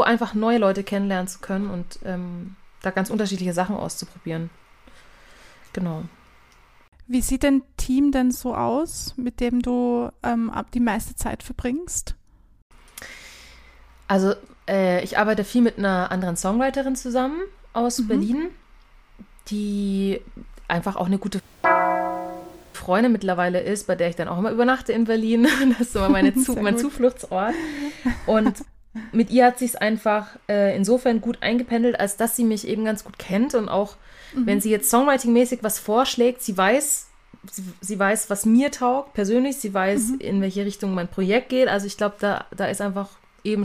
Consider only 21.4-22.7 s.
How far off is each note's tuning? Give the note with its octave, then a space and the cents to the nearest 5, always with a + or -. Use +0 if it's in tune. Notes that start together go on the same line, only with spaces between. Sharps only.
F#3 -45 E4 +0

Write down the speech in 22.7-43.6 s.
Freundin mittlerweile ist, bei der ich dann auch immer übernachte in Berlin. Das ist immer meine Zu mein gut. Zufluchtsort. Und mit ihr hat sich es einfach äh, insofern gut eingependelt, als dass sie mich eben ganz gut kennt und auch mhm. wenn sie jetzt Songwriting-mäßig was vorschlägt, sie weiß, sie, sie, weiß, was mir taugt persönlich, sie weiß, mhm. in welche Richtung mein Projekt geht. Also ich glaube, da, da ist einfach eben